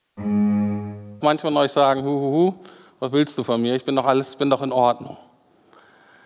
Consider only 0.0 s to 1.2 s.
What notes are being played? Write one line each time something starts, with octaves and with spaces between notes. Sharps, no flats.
G#2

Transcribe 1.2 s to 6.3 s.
manche von euch sagen, huhuhu, was willst du von mir? Ich bin doch alles, bin doch in Ordnung.